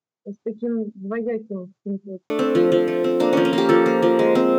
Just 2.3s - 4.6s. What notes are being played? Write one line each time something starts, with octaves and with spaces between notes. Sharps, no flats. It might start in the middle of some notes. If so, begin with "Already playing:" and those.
Already playing: A3 D4
C4
F3
F3
A3
C4
A#3 D4
F3 C#4
C#4
A#3
G4
F3 A4
A#3
F3
G#3
C4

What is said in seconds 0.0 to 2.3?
с таким двояким,